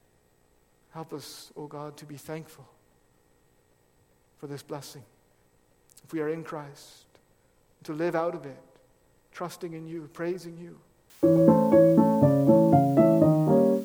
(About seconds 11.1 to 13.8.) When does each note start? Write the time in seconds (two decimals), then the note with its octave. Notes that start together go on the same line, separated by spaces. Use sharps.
11.23 E3 C#5
11.36 C#5
11.48 A3 C#4 C5
11.72 E3 C#5
11.97 A3 C#4
12.22 C#3 D5
12.47 E3 A3 C#4 C#5
12.72 C#3 F5
12.97 E3 A3 C#4 E5
13.21 D#3 D#5
13.47 G3 A#3 C#4